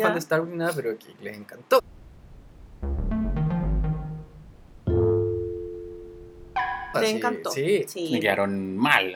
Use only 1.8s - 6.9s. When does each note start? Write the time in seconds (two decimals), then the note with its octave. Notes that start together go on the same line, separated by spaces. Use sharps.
2.83 C#2
2.97 D1
3.11 A3
3.24 F#1
3.36 D#3
3.50 F3
3.63 G#1
3.84 D#3
4.87 E2 G#2 F4 A4
6.56 F#5 B5 G#6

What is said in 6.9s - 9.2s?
Les así, encantó. Sí. Sí. Me quedaron mal.